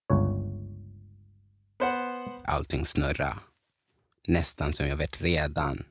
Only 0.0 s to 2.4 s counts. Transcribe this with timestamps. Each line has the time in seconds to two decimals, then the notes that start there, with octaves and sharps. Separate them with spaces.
0.10 G1 C#2 C#5
1.80 B3 C5 F#5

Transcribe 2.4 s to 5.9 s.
allting snurra. Nästan som jag vet redan